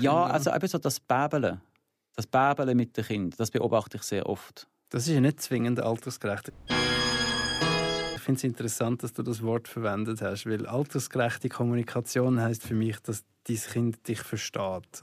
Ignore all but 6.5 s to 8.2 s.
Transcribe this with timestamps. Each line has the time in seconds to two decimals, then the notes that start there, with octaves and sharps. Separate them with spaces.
6.70 D#2 B2 A#3 B3 G#6
7.61 E3 A#3 G#4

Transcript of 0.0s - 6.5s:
Ja, also eben so das Bäbeln. Das Bäbeln mit den Kindern, das beobachte ich sehr oft. Das ist ja nicht zwingend altersgerecht.